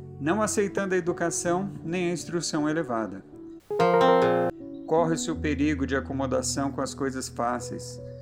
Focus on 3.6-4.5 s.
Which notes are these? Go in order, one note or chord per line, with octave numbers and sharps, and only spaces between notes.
G#4
F3 A#4
A#4
C4
A#4
A#2 G#4